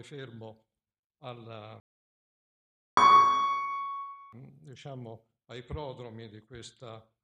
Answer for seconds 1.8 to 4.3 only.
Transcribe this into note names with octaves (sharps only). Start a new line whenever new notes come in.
C#6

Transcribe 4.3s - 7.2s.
diciamo, ai prodromi di questa,